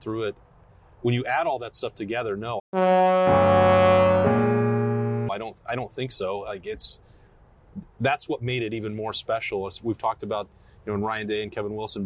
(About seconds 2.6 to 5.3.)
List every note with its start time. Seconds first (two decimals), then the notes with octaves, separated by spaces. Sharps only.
2.75 F#3
3.27 G1 D2
4.24 A#2 G#3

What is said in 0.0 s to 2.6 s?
through it. When you add all that stuff together, no,